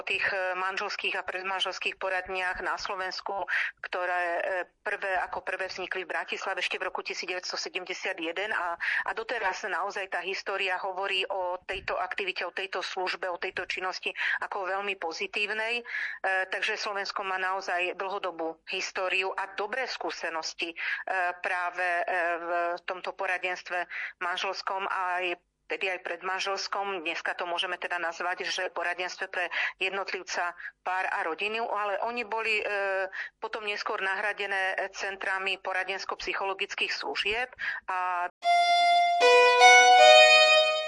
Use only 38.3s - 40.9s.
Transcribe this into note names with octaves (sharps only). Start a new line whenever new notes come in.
F5
B4
F#5
D#5